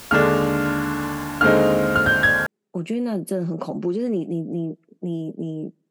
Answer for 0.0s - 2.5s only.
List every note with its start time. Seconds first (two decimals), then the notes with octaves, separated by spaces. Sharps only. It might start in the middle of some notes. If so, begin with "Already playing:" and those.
0.11 D#2 D3 G#3 D4 F6
1.41 D#2 D3 G#3 C4 D#4 F6
1.96 F6
2.06 G6
2.23 G#6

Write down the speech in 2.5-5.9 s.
我觉得那真的很恐怖。就是你你你你你